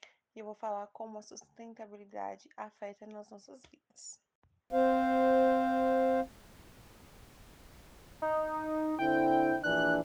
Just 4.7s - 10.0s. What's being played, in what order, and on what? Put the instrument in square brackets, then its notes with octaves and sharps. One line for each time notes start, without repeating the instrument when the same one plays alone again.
[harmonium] C4 C5 F5
[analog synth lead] D#4
[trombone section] D3 C4 E4 [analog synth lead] G5
[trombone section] A#1 E3 D4 [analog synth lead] F#6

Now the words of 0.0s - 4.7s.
e eu vou falar como a sustentabilidade afeta nas nossas vidas.